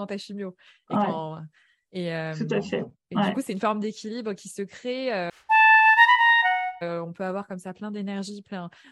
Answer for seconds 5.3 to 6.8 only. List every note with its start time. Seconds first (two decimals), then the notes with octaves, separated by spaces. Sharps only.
5.50 A5
5.96 A#5
6.07 B5
6.18 A#5
6.44 F#5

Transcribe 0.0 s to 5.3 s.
dans ta chimio. Et quand et, Tout à fait. Et du coup, c'est une forme d'équilibre qui se crée.